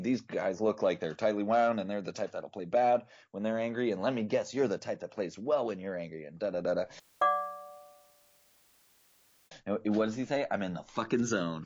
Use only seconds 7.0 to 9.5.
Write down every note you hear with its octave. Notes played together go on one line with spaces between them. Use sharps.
D5 F#5 D6